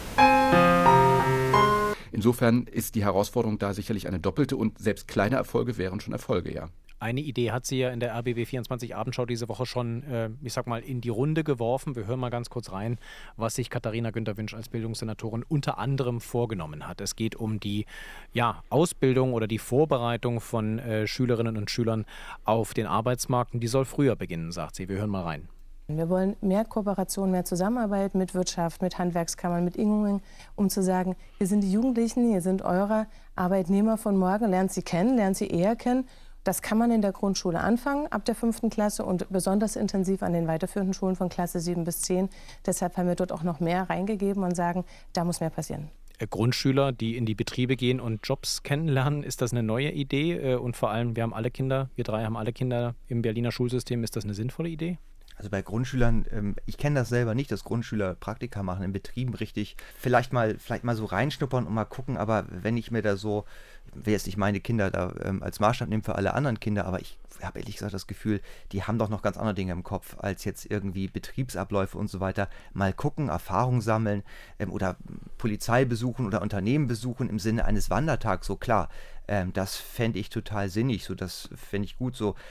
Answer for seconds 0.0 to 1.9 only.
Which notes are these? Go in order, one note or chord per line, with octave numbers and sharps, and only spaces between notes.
C4 G#5
F3
C3 A#5
C3
G#3 C6